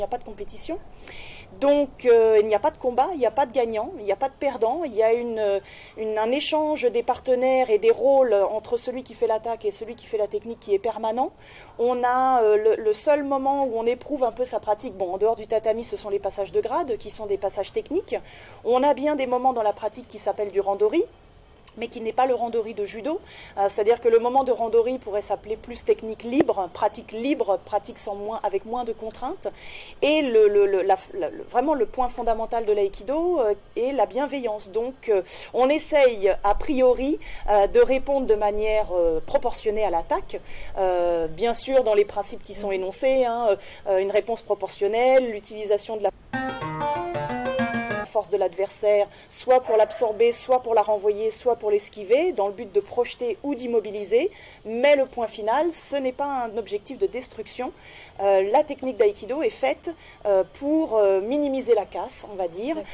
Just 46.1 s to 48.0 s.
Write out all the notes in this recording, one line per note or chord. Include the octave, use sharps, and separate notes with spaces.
C4
A#4
D#3
D4
F4
D3
B3
C5
A#3
A#3
G#3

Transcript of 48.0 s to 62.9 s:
force de l'adversaire, soit pour l'absorber, soit pour la renvoyer, soit pour l'esquiver, dans le but de projeter ou d'immobiliser, mais le point final, ce n'est pas un objectif de destruction. Euh, la technique d'aïkido est faite euh, pour euh, minimiser la casse, on va dire,